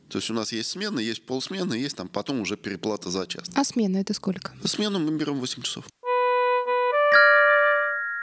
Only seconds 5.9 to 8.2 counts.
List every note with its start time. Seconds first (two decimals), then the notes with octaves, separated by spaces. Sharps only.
6.06 B4
6.67 B4
6.92 D5
7.12 F6 G#6 A#6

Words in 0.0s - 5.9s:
То есть у нас есть смена, есть полсмены, есть там потом уже переплата за час. А смена это сколько? Смену мы берем 8 часов.